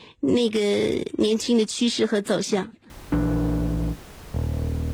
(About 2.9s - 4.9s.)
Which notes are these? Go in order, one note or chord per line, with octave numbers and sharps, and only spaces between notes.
A#1 E3 D4
D#1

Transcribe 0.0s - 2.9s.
那个年轻的趋势和走向。